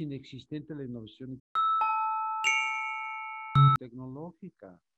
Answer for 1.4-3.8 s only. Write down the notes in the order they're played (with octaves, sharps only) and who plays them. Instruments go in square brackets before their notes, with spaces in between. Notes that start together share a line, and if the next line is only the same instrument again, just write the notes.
[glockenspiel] E6
A5
C#7 D7 F7
[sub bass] C#3 [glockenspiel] E6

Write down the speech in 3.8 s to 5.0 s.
tecnológica.